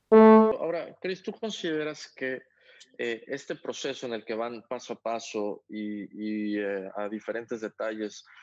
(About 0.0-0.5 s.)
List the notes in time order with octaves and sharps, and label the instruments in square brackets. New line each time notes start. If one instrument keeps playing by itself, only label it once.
[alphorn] A3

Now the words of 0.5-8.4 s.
Ahora, Cris, ¿tú consideras que eh, este proceso en el que van paso a paso y, eh, a diferentes detalles